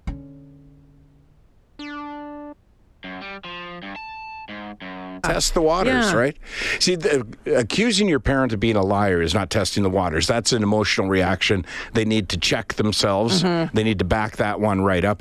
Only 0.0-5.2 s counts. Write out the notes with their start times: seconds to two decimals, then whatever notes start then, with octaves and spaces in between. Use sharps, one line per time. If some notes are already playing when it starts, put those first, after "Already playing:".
0.07 D3 C#4
1.79 D4
3.04 F#2
3.21 G3
3.44 F3
3.83 G2
3.96 A5
4.49 G#2
4.82 F#2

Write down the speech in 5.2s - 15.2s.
They test the waters, Yeah. right? See, the, accusing your parent of being a liar is not testing the waters. That's an emotional reaction. They need to check themselves. Mm-hmm. They need to back that one right up